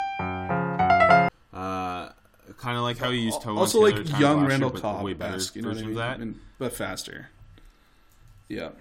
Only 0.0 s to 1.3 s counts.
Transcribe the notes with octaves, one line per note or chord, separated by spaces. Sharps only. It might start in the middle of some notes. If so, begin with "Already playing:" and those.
Already playing: G5
F#2
C#3 F3
F#2 F#5
F5
E5
C#3 F3 F5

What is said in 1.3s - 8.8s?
uh, kind of like how he used Tyrone also, like young Randall Cobb, way better you know what I mean? of that. And- but faster. Yeah.